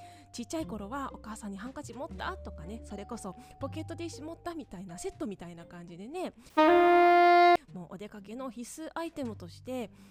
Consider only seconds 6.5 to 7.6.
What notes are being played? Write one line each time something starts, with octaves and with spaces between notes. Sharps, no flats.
D#4
F4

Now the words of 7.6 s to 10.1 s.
もうお出かけの必須アイテムとして